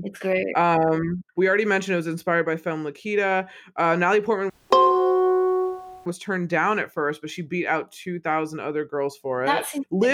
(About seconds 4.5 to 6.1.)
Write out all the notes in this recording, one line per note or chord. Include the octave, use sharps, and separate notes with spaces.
F#4 C5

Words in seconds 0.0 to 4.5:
It's great. Um, we already mentioned it was inspired by Femme Nikita. Uh, Natalie Portman